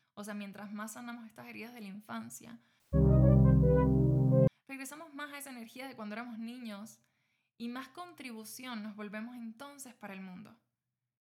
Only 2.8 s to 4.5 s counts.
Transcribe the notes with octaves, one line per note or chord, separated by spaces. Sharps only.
C2 C3 D#3 G3 C#5
D#5
C#5
D5
C5
B4
C5